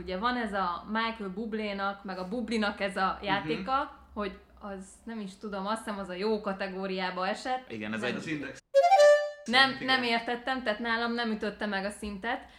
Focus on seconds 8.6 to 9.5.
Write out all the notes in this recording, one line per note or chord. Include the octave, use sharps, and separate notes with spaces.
C#5
F5
G5
D5